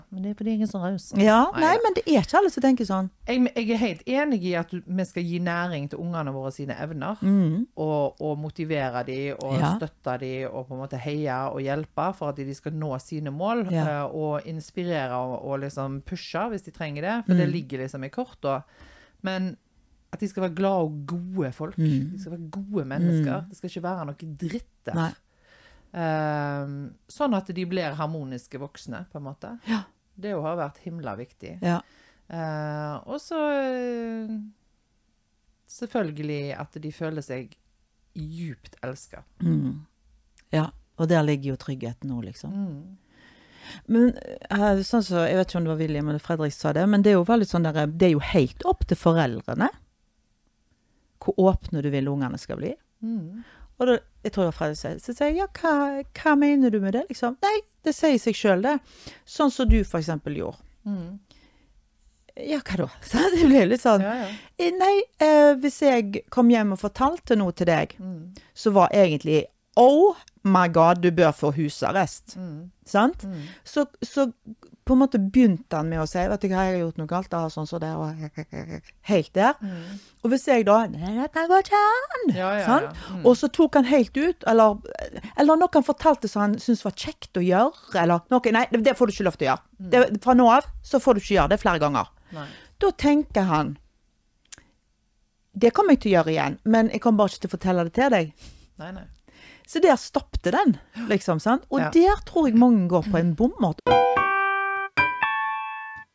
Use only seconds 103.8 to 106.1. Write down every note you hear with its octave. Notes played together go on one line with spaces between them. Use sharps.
B4 F5 G5
G4 C#6
B5 G6 D7
A5 C#6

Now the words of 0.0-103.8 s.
Men det er fordi jeg er så raus. Ja, Nei nei, men det er ikke alle som tenker sånn. Jeg, jeg er helt enig i at vi skal gi næring til ungene våre sine evner. Mm. Og, og motivere dem og Ja. støtte dem og på en måte heie og hjelpe for at de skal nå sine mål. Ja. eh, Og inspirere og, og liksom pushe hvis de trenger det, for det Mm. ligger liksom i korta. Men at de skal være glade og gode folk. De skal være gode mennesker. Det skal ikke være noe dritt der. Mm. Nei. Eh, sånn at de blir harmoniske voksne, på en måte. Ja. Det har vært himla viktig. Ja. Eh, og så Selvfølgelig at de føler seg djupt elska. Mm. ja. Og der ligger jo tryggheten nå, liksom. Mm. Men eh, sånn så, Jeg vet ikke om det var William eller Fredrik sa det, men det er jo veldig sånn der, det er jo helt opp til foreldrene hvor åpne du vil ungene skal bli. Mm. Og da, jeg tror det var Fredrik så sa ja, hva, hva mener du med det, liksom? Nei, det sier seg sjøl, det. Sånn som du for eksempel gjorde. Mm. Ja, hva da? Så det ble litt sånn Ja, ja. eh, Nei, eh, hvis jeg kom hjem og fortalte noe til deg, Mm. så var egentlig Oh my god, du bør få husarrest. Mm. Sant? Mm. Så, så på en måte begynte han med å si Vet du hva, jeg har gjort noe galt. Da, sånn så der, og Helt der. Mm. Og hvis jeg da dette går ikke an. Ja, ja, Sant? ja. Mm. Og så tok han helt ut, eller, eller noe han fortalte som han syntes var kjekt å gjøre, eller noe Nei, det, det får du ikke lov til å gjøre. Mm. Det, fra nå av så får du ikke gjøre det flere ganger. Nei. Da tenker han Det kommer jeg til å gjøre igjen, men jeg kommer bare ikke til å fortelle det til deg. Nei, nei. Så der stoppte den, liksom. sant? Og Ja. der tror jeg mange går på en bommert.